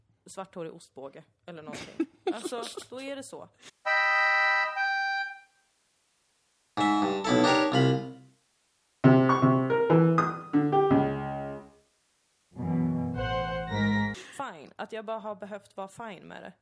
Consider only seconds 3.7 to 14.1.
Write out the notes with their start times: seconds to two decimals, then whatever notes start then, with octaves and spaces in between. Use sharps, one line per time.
3.86 D#5 G5 B5 E6
4.76 G5
6.77 G#2 E5
7.02 G2
7.25 B1 E4 A4
7.44 D4 D#4 G4 A#4 C#5
7.72 C2 F4 B5
9.04 C3
9.29 C#6
9.42 C3
9.70 A#4
9.90 E3
10.18 D#6
10.53 D3
10.72 G4
10.90 C#2
12.55 F#2 B2 E3
13.13 A1 C5 F#5
13.69 G#2 A#4 A#6 B6